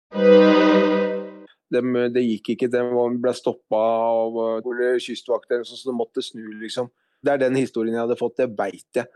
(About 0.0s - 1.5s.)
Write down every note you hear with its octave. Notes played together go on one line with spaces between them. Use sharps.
G3 D#4 B4 C5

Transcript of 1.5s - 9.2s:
dem, det gikk ikke, De ble stoppa av uh, kystvakter, så så de måtte snu, liksom. Det er den historien jeg hadde fått, det veit jeg.